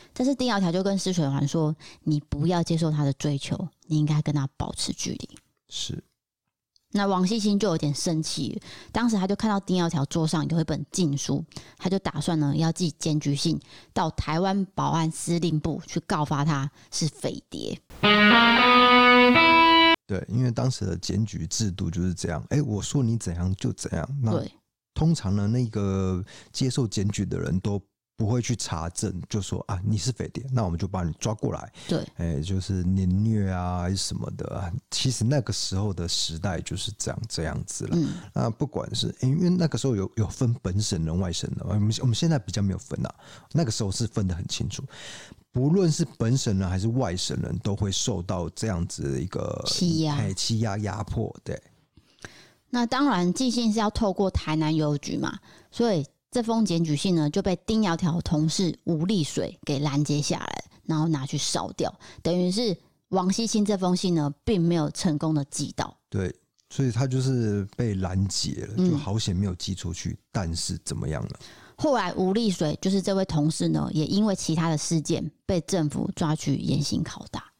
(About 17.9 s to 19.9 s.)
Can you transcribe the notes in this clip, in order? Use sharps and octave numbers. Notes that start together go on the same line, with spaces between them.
G#3
A#3
B3
E4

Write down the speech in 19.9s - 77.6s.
对，因为当时的检举制度就是这样，哎，我说你怎样就怎样。那对，通常呢，那个接受检举的人都。不会去查证，就说啊，你是匪谍，那我们就把你抓过来。对，哎、欸，就是凌虐啊，还是什么的啊。其实那个时候的时代就是这样这样子了。嗯，那不管是、欸、因为那个时候有有分本省人、外省人，我们我们现在比较没有分啊。那个时候是分得很清楚，不论是本省人还是外省人，都会受到这样子的一个欺压、欸、欺压、压迫。对，那当然寄信是要透过台南邮局嘛，所以。这封检举信呢，就被丁窈窕同事吴立水给拦截下来，然后拿去烧掉。等于是王西清这封信呢，并没有成功的寄到。对，所以他就是被拦截了，就好险没有寄出去。嗯、但是怎么样呢？后来吴立水就是这位同事呢，也因为其他的事件被政府抓去严刑拷打。